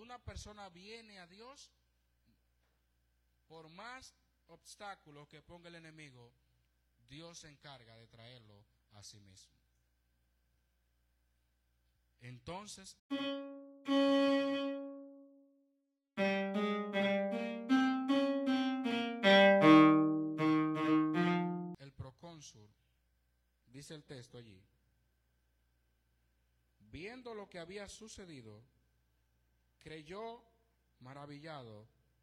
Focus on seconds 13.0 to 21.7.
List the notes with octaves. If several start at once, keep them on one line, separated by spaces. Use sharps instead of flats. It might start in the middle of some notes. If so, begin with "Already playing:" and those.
C#4
C#4
G3
G#3
G3
A#3
C4
C#4
C4
A#3
G3
D#3
D#3
D#3
F3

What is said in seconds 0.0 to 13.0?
una persona viene a Dios, por más obstáculos que ponga el enemigo, Dios se encarga de traerlo a sí mismo. Entonces